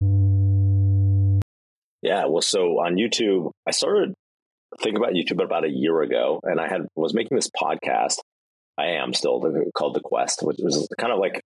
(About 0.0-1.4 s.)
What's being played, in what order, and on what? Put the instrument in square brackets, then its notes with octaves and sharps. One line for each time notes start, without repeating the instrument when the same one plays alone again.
[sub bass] G2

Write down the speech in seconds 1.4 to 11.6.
Yeah, well, so on YouTube, I started thinking about YouTube about a year ago, and I had was making this podcast. I am still called The Quest, which was kind of like